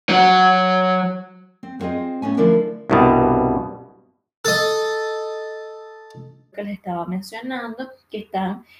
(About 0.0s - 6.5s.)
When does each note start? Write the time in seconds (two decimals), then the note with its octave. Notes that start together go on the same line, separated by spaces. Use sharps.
0.09 F#3 F#5
1.63 C4
1.79 B3 C4 F4 G#4 D#5
2.22 A2 B3 C#4 G#5
2.37 D3 F3 A3 D4 E4 A#4
2.90 C2 G2 B2
4.45 A4 D#5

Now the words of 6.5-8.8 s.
que les estaba mencionando, que están